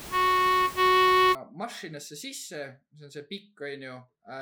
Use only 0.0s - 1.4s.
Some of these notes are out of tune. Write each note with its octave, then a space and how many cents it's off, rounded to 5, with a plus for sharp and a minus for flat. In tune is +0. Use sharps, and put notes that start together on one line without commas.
F#4 -5
F#4 +0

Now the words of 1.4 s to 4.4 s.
masinasse sisse, see on see pikk, onju.